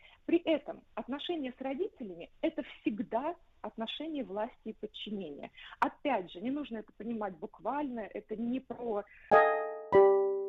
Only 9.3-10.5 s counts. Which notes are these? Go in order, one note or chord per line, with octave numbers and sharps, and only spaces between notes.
A4 D#5 F5 G5 G#5
G4 D5 B5